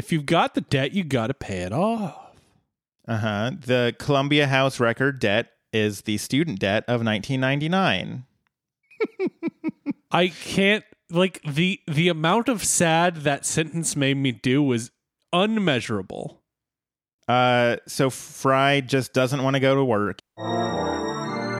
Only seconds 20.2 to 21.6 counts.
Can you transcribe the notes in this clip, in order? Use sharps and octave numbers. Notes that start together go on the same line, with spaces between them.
A2 F3 A#3 E4 A#6
E2 E3 G3 A#3 D4 A#6
D3 A3 E4
A#2 G3 D4 C7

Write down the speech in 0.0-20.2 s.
If you've got the debt, you got to pay it off. Uh-huh. The Columbia House record debt is the student debt of 1999. I can't like the the amount of sad that sentence made me do was unmeasurable. Uh, so Fry just doesn't want to go to work.